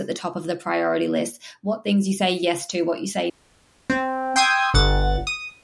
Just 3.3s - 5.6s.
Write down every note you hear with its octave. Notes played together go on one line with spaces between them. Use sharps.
C4
G5 C6 D#6 E6 G#6
G1 F#5 A6
D#6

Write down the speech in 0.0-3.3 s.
at the top of the priority list, what things you say yes to, what you say